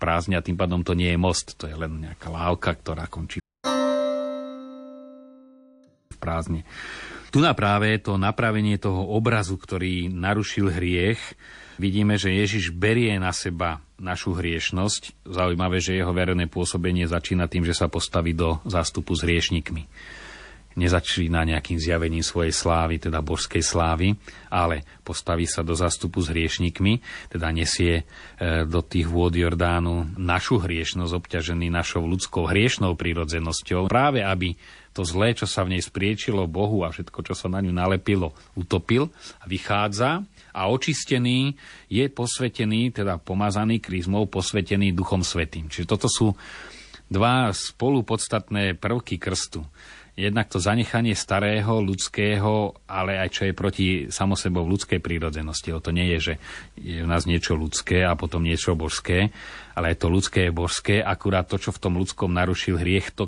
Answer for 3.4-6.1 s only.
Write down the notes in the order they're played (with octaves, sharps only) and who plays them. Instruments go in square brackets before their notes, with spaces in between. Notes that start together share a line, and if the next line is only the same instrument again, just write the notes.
[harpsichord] C4 D4 A#5